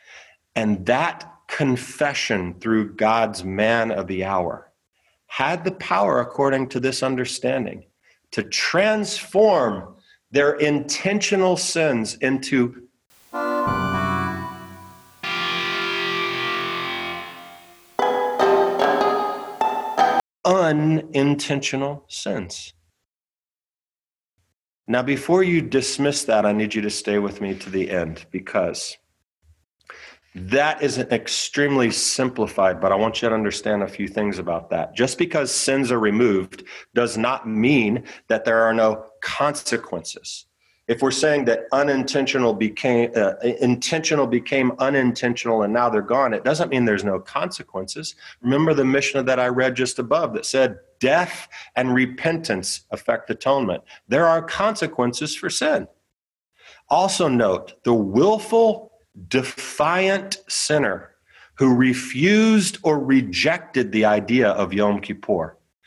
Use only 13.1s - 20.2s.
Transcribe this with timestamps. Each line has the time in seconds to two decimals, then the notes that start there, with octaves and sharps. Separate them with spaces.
13.33 B3 D4 F4
13.67 F#2 C3 G3 D6 F#6
13.93 E4 F#4
15.24 F4 G4
17.99 B4 G#5
18.39 F3 G3 D#5
18.79 D3 A3 C#5
19.01 G#4
19.61 A5
19.98 E3 B3 G5